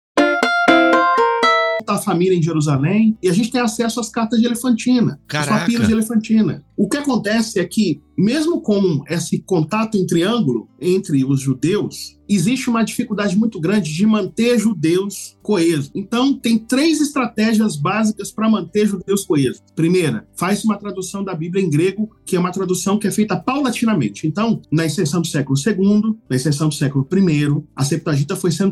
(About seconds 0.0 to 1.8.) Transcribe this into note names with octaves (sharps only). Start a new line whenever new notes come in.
D4 F4 F5
F5
C4 E4 F5
C5
A#4
E5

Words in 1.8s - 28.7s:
está a família em Jerusalém. E a gente tem acesso às cartas de Elefantina, Caraca. os papiros de Elefantina. O que acontece é que, mesmo com esse contato em triângulo entre os judeus, existe uma dificuldade muito grande de manter judeus coesos. Então, tem três estratégias básicas para manter judeus coesos. Primeira, faz uma tradução da Bíblia em grego, que é uma tradução que é feita paulatinamente. Então, na extensão do século II, na extensão do século I, a Septuaginta foi sendo